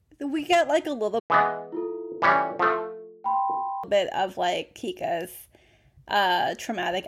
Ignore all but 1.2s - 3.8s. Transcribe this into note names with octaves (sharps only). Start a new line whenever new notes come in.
E3 G#3 B3
E4 F4 A4
E3 G3 C#4
F3 A3
G5 B5 C6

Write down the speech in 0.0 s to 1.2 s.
we get like a little